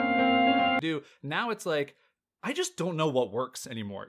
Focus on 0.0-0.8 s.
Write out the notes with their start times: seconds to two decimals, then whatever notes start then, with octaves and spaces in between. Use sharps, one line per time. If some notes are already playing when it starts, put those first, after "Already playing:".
Already playing: A#3 C4 C#4 F5
0.18 A#3 C4
0.47 C#4
0.59 C4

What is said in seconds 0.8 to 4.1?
to do." Now it's like I just don't know what works anymore.